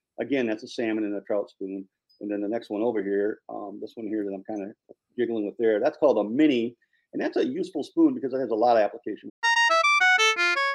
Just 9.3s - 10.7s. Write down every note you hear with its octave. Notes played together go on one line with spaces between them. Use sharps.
A#5
A#5
E5
D6
F#5
A4
F4
C#5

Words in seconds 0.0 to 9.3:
Again, that's a salmon and a trout spoon. And then the next one over here, um, this one here that I'm kind of jiggling with there, that's called a mini. And that's a useful spoon because it has a lot of application.